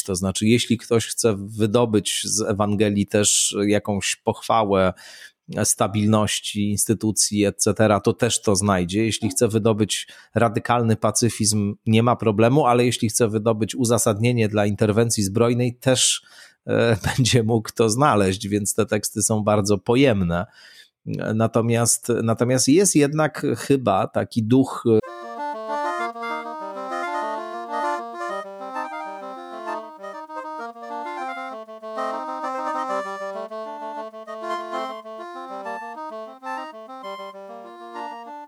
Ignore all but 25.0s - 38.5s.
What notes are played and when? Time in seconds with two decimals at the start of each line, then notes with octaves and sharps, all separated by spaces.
25.03 C5
25.06 F4 D5
25.22 A#3
25.37 D4
25.53 A3
25.68 D4 D5
25.84 F4 D#5
25.99 A#3 F5
26.14 A#3
26.22 F5
26.30 D#4
26.45 D#4
26.60 G3
26.75 C4
26.91 F4 D#5
27.02 D4 F5
27.13 D#5
27.22 A3
27.37 F4
27.52 A#3
27.67 D4 D#5
27.83 F4 D5
27.98 A#3
28.13 F4
28.20 D5
28.29 G3 D#5
28.44 G3
28.60 C4
28.75 D#4 A5
28.83 G5
28.90 D#4 F5
29.00 G5
29.05 G3
29.21 C4
29.36 F4
29.51 A3
29.67 D#4 A5
29.82 D#4
29.98 G3
30.03 D#5
30.13 D#4 D5
30.28 D#4
30.36 C5
30.43 D#4
30.59 A#3 A#4
30.74 A#3
30.82 D5
30.89 D4
31.05 F4 F5
31.16 C4 G5
31.28 F5
31.36 C4
31.51 A3
31.67 A3
31.82 A3
31.97 C4 D#5
32.12 D#4
32.27 C4
32.43 C4 D5
32.54 C5
32.58 D#4
32.66 D5
32.74 C4 D#5
32.89 G3 D5
33.04 G3
33.20 G3
33.35 A3
33.50 A3
33.65 D4
33.81 A3
33.96 A3
34.12 A3
34.27 A3 D#5
34.42 F4
34.50 C6
34.58 A3
34.72 C4 C6
34.88 A3
35.04 A3
35.19 F4
35.35 C4
35.49 G3
35.65 A#3 A5
35.81 A#3
35.95 D#4
36.11 A3
36.27 C4
36.41 C4 A5
36.57 D#4 A#5
36.72 A3
36.88 C4
37.03 G3 C6
37.18 G3
37.33 G3
37.49 A#3
37.64 F4
37.80 A#3
37.94 D4 A#5
38.10 A#3
38.26 D4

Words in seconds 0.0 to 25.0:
To znaczy, jeśli ktoś chce wydobyć z Ewangelii też jakąś pochwałę stabilności instytucji, etc., to też to znajdzie. Jeśli chce wydobyć radykalny pacyfizm, nie ma problemu, ale jeśli chce wydobyć uzasadnienie dla interwencji zbrojnej, też e, będzie mógł to znaleźć, więc te teksty są bardzo pojemne. Natomiast, natomiast jest jednak chyba taki duch